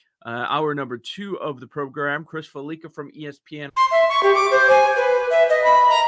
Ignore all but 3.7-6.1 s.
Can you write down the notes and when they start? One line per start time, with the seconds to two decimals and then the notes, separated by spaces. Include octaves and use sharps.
3.77 C6
3.91 E5
4.09 C#6
4.23 G4
4.35 D6
4.51 C5
4.70 G#5
4.97 B4
5.30 E5
5.49 D#5
5.64 B5
5.89 A#5